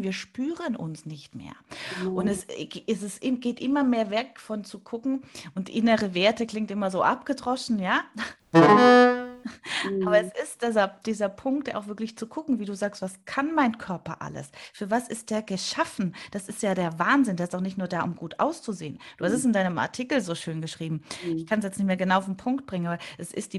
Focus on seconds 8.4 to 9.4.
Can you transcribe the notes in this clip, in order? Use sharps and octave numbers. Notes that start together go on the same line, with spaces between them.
E3
D3
G#3
B3